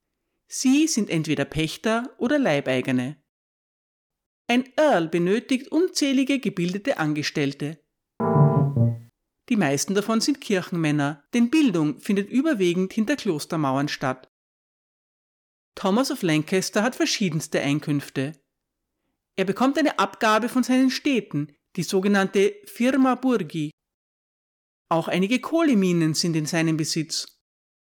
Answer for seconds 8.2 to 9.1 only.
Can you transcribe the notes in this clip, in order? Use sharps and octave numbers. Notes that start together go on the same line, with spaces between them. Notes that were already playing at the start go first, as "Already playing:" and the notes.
Already playing: A2 E3 G3 A#3 E4
D3
C#3
A#2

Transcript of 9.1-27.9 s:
Die meisten davon sind Kirchenmänner, denn Bildung findet überwiegend hinter Klostermauern statt. Thomas of Lancaster hat verschiedenste Einkünfte. Er bekommt eine Abgabe von seinen Städten, die sogenannte Firma Burgi, auch einige Kohleminen sind in seinem Besitz.